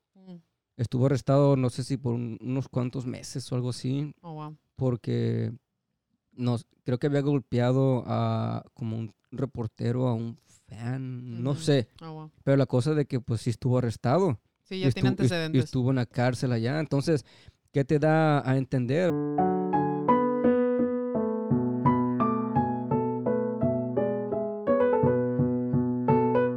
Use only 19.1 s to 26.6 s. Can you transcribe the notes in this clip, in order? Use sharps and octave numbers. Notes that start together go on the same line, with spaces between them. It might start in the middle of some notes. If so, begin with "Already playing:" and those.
Already playing: D3
F#3 F#5
D3 G#5
B3 B5
B3
B3
A3
B2
B2 B5
A3 D6
B2 G#5
B2 A4
A3 B4
B2 E5
G#3 D5
G#3 E5
B3 C#5
B4
A4
B2 B4
B2
B2
B2 A4
B4